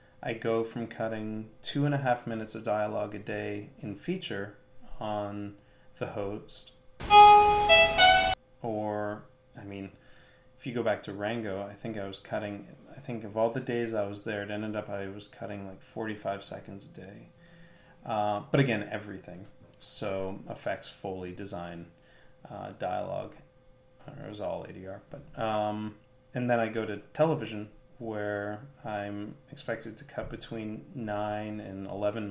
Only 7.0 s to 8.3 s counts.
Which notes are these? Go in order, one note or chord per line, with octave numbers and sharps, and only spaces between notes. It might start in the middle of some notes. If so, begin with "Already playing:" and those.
G#4
E5
F#5